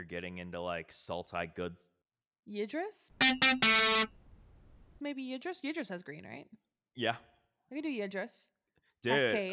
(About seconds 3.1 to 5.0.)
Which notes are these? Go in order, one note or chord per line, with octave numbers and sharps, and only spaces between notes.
C4
C4
A3